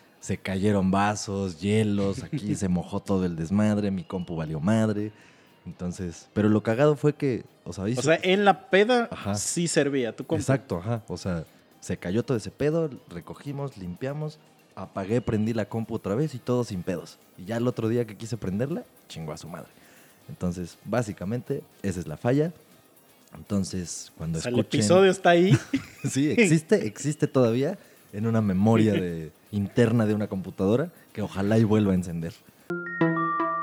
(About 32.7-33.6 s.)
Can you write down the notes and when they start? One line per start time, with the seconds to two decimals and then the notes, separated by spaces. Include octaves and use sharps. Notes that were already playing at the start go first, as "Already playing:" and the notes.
Already playing: F3 F4 F6
32.86 A#6
33.01 E3 E4
33.16 D6
33.40 E4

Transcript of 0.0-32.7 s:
Se cayeron vasos, hielos, aquí se mojó todo el desmadre, mi compu valió madre. Entonces, pero lo cagado fue que, o sea, hizo- O sea, en la peda Ajá. sí servía tu compu. Exacto, ajá. O sea, se cayó todo ese pedo, recogimos, limpiamos, apagué, prendí la compu otra vez y todo sin pedos. Y ya el otro día que quise prenderla, chingó a su madre. Entonces, básicamente, esa es la falla. Entonces, cuando O sea, el episodio está ahí. sí, existe, existe todavía en una memoria de- interna de una computadora que ojalá y vuelva a encender.